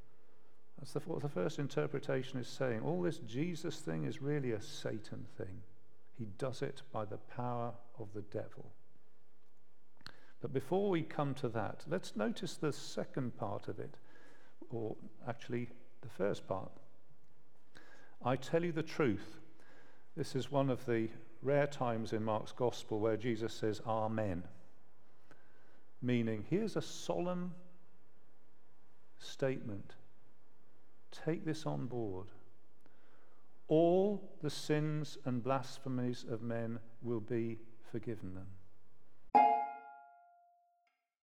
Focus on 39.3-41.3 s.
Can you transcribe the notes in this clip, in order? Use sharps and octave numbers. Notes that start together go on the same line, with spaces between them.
F5 G#5